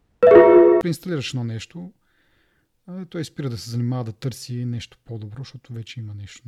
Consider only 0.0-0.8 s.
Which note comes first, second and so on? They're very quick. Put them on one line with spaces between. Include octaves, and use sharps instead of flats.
B4 E5 G#4 F4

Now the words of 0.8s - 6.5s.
преинсталираш едно нещо, той спира да се занимава да търси нещо по-добро, защото вече има нещо